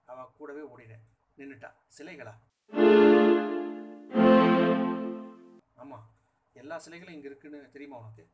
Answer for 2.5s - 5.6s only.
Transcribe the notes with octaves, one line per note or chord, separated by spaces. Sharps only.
A3 D4 F4 G#4
F3 A3 C4